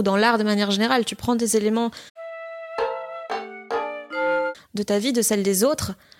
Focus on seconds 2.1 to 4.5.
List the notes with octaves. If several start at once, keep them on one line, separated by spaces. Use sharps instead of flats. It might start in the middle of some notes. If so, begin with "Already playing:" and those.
E5
F3 A#4 C5
A3 G4 F#5
A#3 D4 G#4 D5
D#4 C5 A5 F6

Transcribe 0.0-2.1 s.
dans l'art de manière générale. Tu prends des éléments